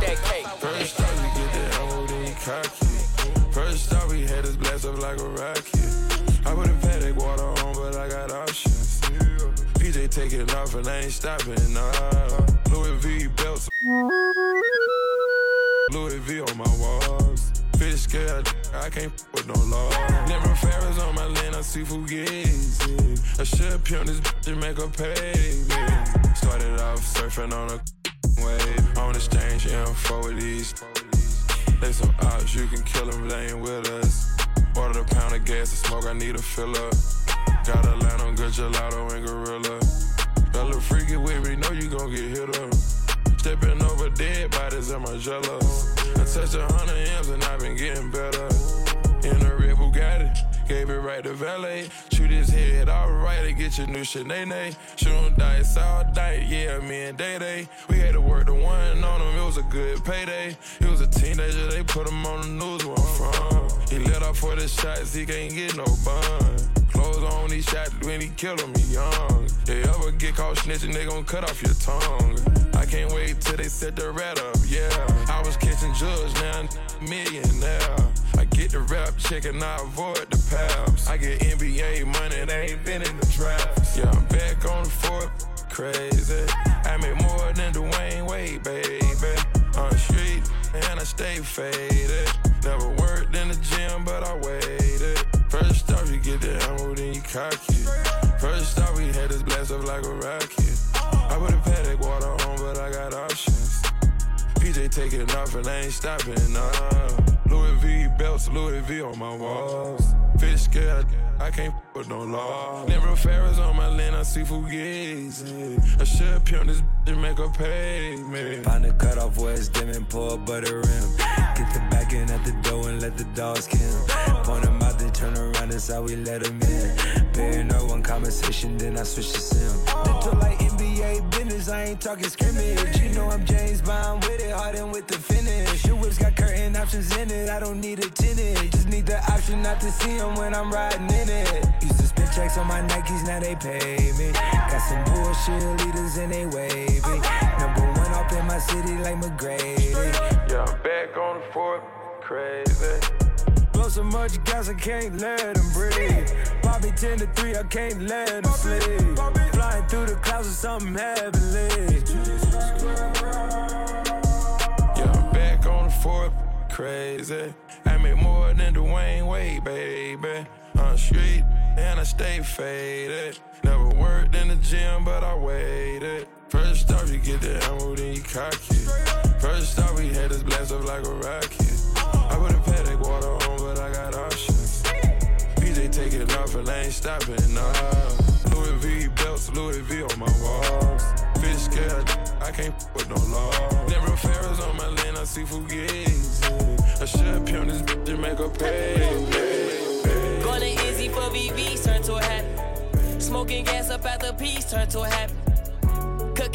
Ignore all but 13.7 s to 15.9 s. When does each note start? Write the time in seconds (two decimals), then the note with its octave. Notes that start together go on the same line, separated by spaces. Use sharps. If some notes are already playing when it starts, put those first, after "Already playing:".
Already playing: A#6
13.82 B3
14.09 F#4 G#6
14.35 F#4
14.54 B6
14.62 A#4 A#6
14.69 B4
14.71 G#6
14.76 A#4 F#6
14.88 B4 E6
15.19 E6
15.27 F#6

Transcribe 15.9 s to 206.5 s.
Louis V on my walls. Fish scale, I can't with no law. Never Ferris on my land, I see fugazi. I should pimp this bitch and make her pay me. Started off surfing on a wave. On exchange info with these. They some ops, you can kill them, they ain't with us. Ordered a pound of gas and smoke, I need a fill up. Got a line on good gelato and gorilla. Got a freaky with me, know you gon' get hit up. Stepping over dead bodies in my jello. I touched a hundred M's and I've been getting better. In a red Bugatti, gave it right to valet. Shoot his head alright to get your new Sinead. Shooting dice all night, yeah, me and Day Day. We had to work the one on him, it was a good payday. He was a teenager, they put him on the news where I'm from. He let off for the shots, he can't get no bun. Clothes on, he shot when he killed him, he young. They ever get caught snitching, they gon' cut off your tongue. Can't wait till they set the rat up, yeah. I was catching drugs, now millionaire. I get the rap check and I avoid the paps. I get NBA money, they ain't been in the traps. Yeah, I'm back on the fourth, crazy. I make more than Dwyane Wade, baby. On the street, and I stay faded. Never worked in the gym, but I waited. First off, you get the ammo, then you cock it. First off, we had this blast up like a rocket. I put a Patek water on, but I got options. PJ taking off and I ain't stopping, nah. Louis V belts, Louis V on my walls. Fish scale, I can't f- with no law. Never Ferris on my land, I see fugazi. I should pimp this bitch and make her pay me. Find the cutoff where it's dim and pour a butter rim. Get the back in at the door and let the dogs kill. Point them out, then turn around, that's how we let them in. Paranoid one conversation, then I switch to sim. Mental like NBA business, I ain't talking scrimmage. You know I'm James Bond with it, hardened with the finish. Your whips got curtain options in it, I don't need a tenant. Just need the option not to see them when I'm riding in it. Used to spend checks on my Nikes, now they pay me. Got some bullshit leaders and they wavy. Number one up in my city like McGrady. Yeah, I'm back on the fourth, crazy. Blow so much gas, I can't let them breathe. Pop me 10 to 3, I can't let them sleep. Flying through the clouds with something heavenly. Yeah, I'm back on the fourth, crazy. I make more than Dwyane Wade, baby. On the street, and I stay faded. Never worked in the gym, but I waited. First off, you get the ammo, then you cock it. First off, we had this blast up like a rocket. Put a Patek water on, but I got options. PJ taking off and I ain't stopping, nah. Louis V belts, Louis V on my walls. Fish scale, I can't with no law. Never Ferris on my land, I see fugazi. I should pimp this bitch and make her pay. to Izzy for VVs, turn to a habit. Smoking gas up at the piece, turn to a habit. Cook